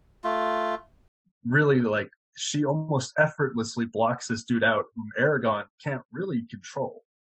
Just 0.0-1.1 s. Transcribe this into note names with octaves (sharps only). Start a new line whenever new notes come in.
A3 F4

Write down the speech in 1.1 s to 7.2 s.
Really, like she almost effortlessly blocks this dude out, whom Eragon can't really control.